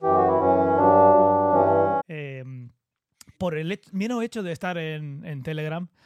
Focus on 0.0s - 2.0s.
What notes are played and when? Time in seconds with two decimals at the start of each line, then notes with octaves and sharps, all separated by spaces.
0.03 F#2 E3 G4
0.16 F#4
0.28 E4
0.40 F#2 E3 C#4
0.77 G2 F#3 D4
1.14 G2 F#3
1.51 G2 E3 C#4